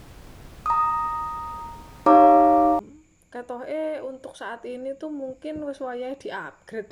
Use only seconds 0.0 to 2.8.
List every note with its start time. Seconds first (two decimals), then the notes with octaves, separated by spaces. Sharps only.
0.66 A#5 D#6
2.06 D#4 G4 C#5 F5 A#5 D6